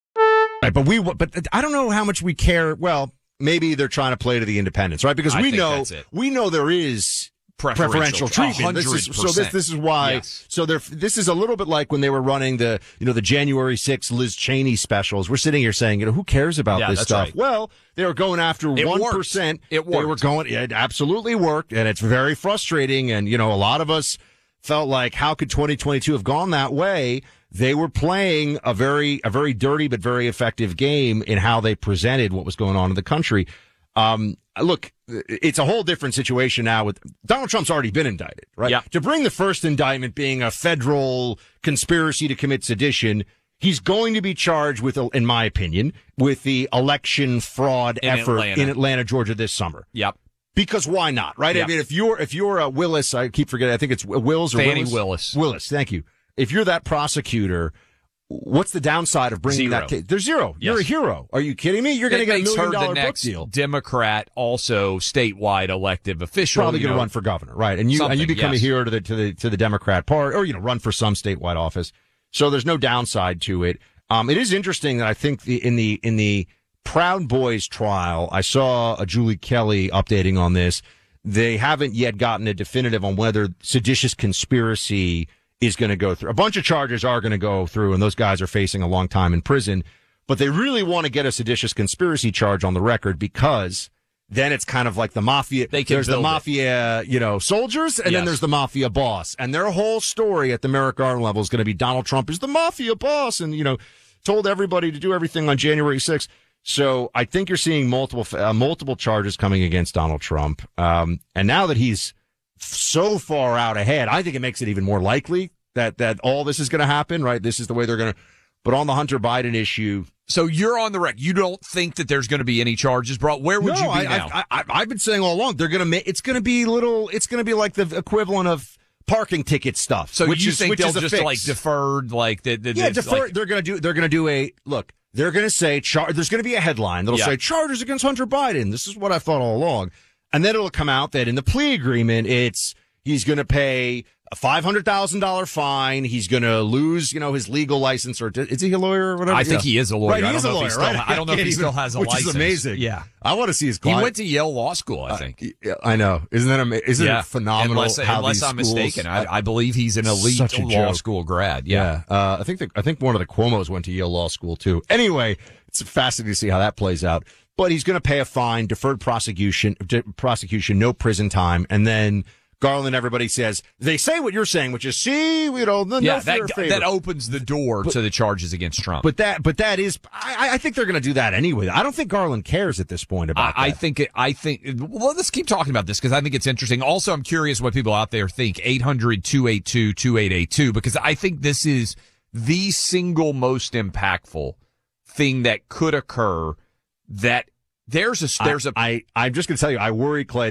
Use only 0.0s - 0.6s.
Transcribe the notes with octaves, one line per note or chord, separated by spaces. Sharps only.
A4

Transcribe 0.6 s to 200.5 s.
Right, but we, but I don't know how much we care. Well, maybe they're trying to play to the independents, right? Because we know we know there is preferential, preferential treatment. This is, so this this is why. Yes. So there, this is a little bit like when they were running the you know the January 6th Liz Cheney specials. We're sitting here saying, you know, who cares about yeah, this stuff? Right. Well, they were going after one percent. It worked. They were going. It absolutely worked, and it's very frustrating. And you know, a lot of us felt like, how could 2022 have gone that way? They were playing a very a very dirty but very effective game in how they presented what was going on in the country. Um, look, it's a whole different situation now with Donald Trump's already been indicted, right? Yeah. To bring the first indictment being a federal conspiracy to commit sedition, he's going to be charged with, in my opinion, with the election fraud in effort Atlanta. in Atlanta, Georgia this summer. Yep. Because why not, right? Yep. I mean, if you're, if you're a Willis, I keep forgetting, I think it's Wills or Fani Willis. Willis. Willis, thank you. If you're that prosecutor, what's the downside of bringing Zero. that case? There's zero. Yes. You're a hero. Are you kidding me? You're going to get a million dollar the book next deal. Democrat, also statewide elective official. Probably going to run for governor, right? And you and you become yes. a hero to the to the to the Democrat party, or you know, run for some statewide office. So there's no downside to it. Um, it is interesting that I think the, in the, in the Proud Boys trial, I saw a Julie Kelly updating on this. They haven't yet gotten a definitive on whether seditious conspiracy is going to go through. A bunch of charges are going to go through and those guys are facing a long time in prison, but they really want to get a seditious conspiracy charge on the record because then it's kind of like the mafia. There's the build it. mafia, you know, soldiers, and then there's the mafia boss. And their whole story at the Merrick Garland level is going to be Donald Trump is the mafia boss, and you know, told everybody to do everything on January 6th. So I think you're seeing multiple uh, multiple charges coming against Donald Trump. Um, and now that he's so far out ahead, I think it makes it even more likely that that all this is going to happen. Right? This is the way they're going to. But on the Hunter Biden issue, So you're on the record. You don't think that there's going to be any charges brought. Where would no, you be I, now? I, I, I've been saying all along they're going to make it's going to be little. It's going to be like the equivalent of parking ticket stuff. so which you is, think which they'll just fix. like deferred, like that? that- Yeah, that's defer. like- they're going to do. They're going to do a look. They're going to say char- there's going to be a headline that'll Yeah. say charges against Hunter Biden. This is what I thought all along, and then it'll come out that in the plea agreement, it's he's going to pay a five hundred thousand dollar fine. He's going to lose, you know, his legal license or is he a lawyer or whatever? I think Yeah. he is a lawyer. Right, I he don't is a know if he lawyer, still- right? I don't know if he still has a which license. is amazing. Yeah. I want to see his. he went to Yale Law School, I think. Yeah, I know. Isn't that amazing? Isn't yeah, it phenomenal? Unless, unless I'm schools- mistaken, I, I believe he's an elite law joke. school grad. Yeah. Yeah, uh, I think the, I think one of the Cuomo's went to Yale Law School too. Anyway, it's fascinating to see how that plays out. But he's going to pay a fine, deferred prosecution, de- prosecution, no prison time, and then Garland. Everybody says they say what you're saying, which is see, you know, no, Yeah, no that that opens the door to the charges against Trump. but that, but that is, I, I think they're going to do that anyway. I don't think Garland cares at this point about I, I think it, I think well let's keep talking about this because I think it's interesting. Also, I'm curious what people out there think 800-282-2882 because I think this is the single most impactful thing that could occur that there's a there's a I, I I'm just going to tell you, I worry, Clay,